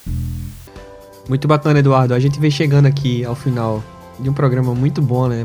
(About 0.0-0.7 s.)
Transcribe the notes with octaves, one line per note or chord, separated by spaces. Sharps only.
E1